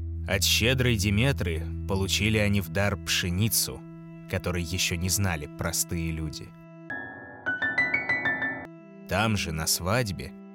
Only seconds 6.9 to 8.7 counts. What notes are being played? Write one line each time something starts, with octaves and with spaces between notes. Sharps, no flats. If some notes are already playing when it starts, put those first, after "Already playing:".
Already playing: G#6 A6
F#6
A6
B6
C#7
B6
A6
A6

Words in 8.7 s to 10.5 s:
Там же, на свадьбе,